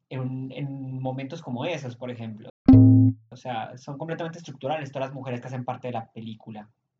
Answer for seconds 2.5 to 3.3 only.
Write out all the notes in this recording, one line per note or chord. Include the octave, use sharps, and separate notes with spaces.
A2 C4